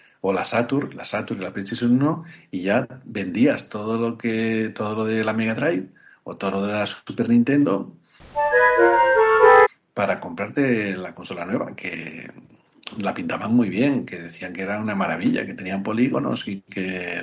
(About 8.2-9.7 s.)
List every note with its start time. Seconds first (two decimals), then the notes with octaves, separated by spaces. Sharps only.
8.35 D5 A5
8.51 B4 D#5 G#6
8.77 F4 A#4 C#5 F#6
8.91 C5 A#5
9.15 A4 C#6 F6
9.40 G#4 A4 B4 G5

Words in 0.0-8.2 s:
o la Saturn, la Saturn y la PlayStation 1, y ya vendías todo lo que, todo lo de la Mega Drive o todo lo de la Super Nintendo